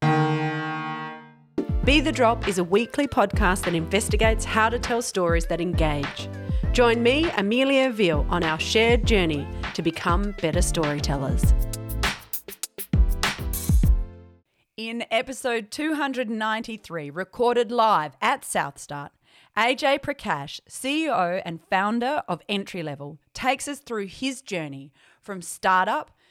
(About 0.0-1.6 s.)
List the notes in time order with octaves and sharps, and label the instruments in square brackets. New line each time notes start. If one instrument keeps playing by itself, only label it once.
[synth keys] D3 A#3 G5 [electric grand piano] D#3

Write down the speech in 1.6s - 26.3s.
Be the Drop is a weekly podcast that investigates how to tell stories that engage. Join me, Amelia Veal, on our shared journey to become better storytellers. In episode 293, recorded live at Southstart, AJ Prakash, CEO and founder of Entry Level, takes us through his journey from startup